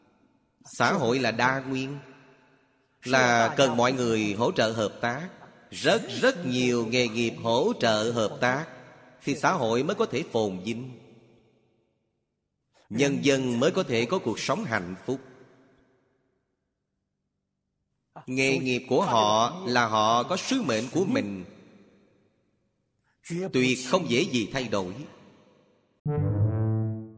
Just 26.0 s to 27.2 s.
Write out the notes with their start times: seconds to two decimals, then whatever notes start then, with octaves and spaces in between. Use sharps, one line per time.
26.06 D3
26.18 G2
26.30 G#2
26.41 A2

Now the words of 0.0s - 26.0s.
Xã hội là đa nguyên, là cần mọi người hỗ trợ hợp tác. Rất rất nhiều nghề nghiệp hỗ trợ hợp tác thì xã hội mới có thể phồn vinh. Nhân dân mới có thể có cuộc sống hạnh phúc nghề nghiệp của họ là họ có sứ mệnh của mình. Tuyệt không dễ gì thay đổi.